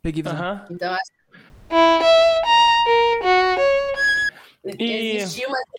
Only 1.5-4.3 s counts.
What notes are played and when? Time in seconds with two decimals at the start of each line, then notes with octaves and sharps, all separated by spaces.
1.72 E4
2.03 E5
2.46 A#5
2.87 A#4
3.24 F#4
3.60 C#5
3.97 G#6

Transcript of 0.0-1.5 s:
Peguei uhum. Então, acho